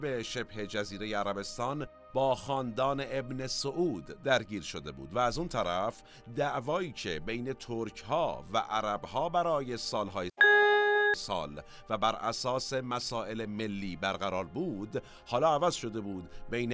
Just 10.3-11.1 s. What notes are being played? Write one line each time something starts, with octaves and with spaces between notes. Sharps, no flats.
G#4 G#6